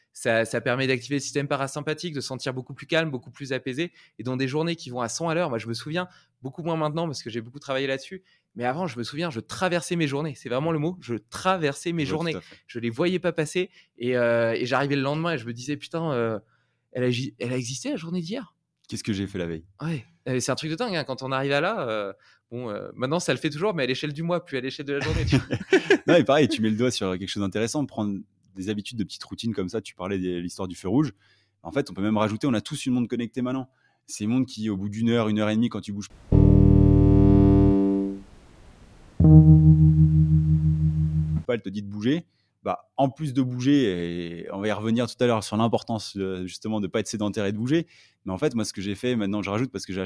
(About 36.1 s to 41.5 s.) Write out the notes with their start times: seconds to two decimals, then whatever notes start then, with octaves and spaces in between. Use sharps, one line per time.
36.32 D#1 G2
39.20 E2 D#3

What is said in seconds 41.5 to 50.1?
pas, elle te dit de bouger bah, en plus de bouger, et on va y revenir tout à l'heure sur l'importance justement de ne pas être sédentaire et de bouger. Mais en fait, moi, ce que j'ai fait, maintenant, je rajoute parce que j'ai la